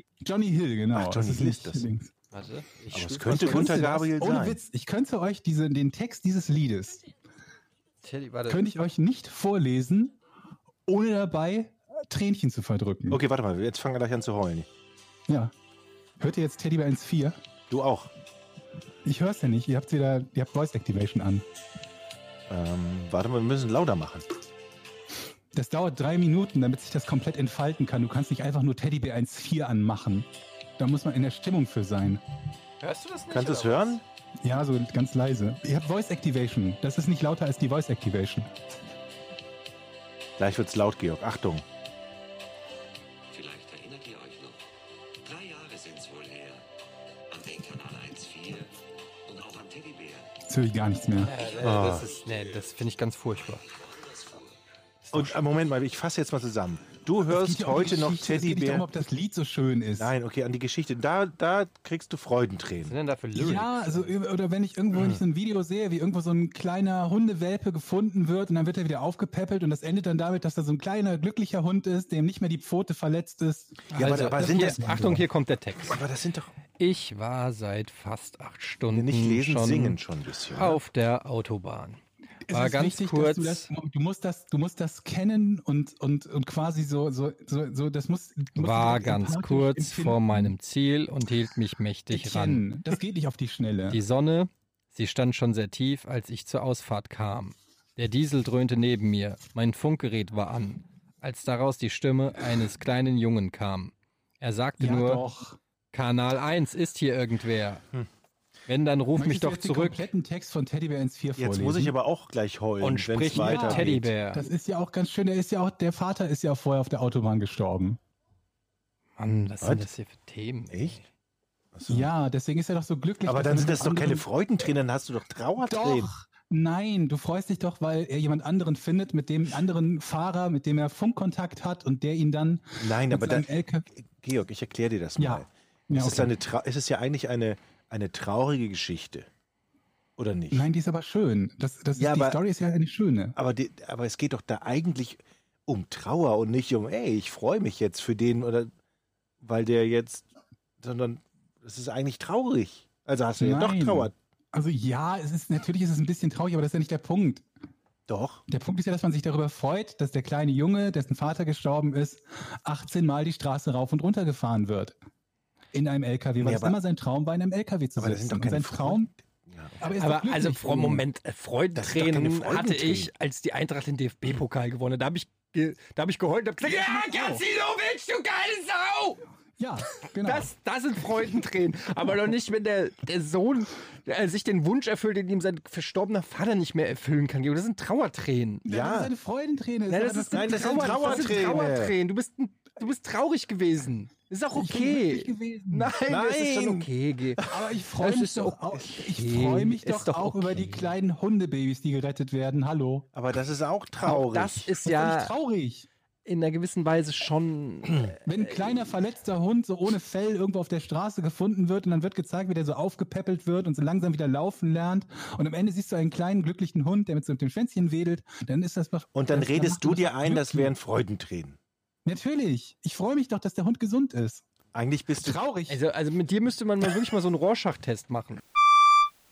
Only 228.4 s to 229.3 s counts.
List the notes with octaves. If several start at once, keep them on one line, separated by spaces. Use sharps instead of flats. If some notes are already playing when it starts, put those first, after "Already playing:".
D6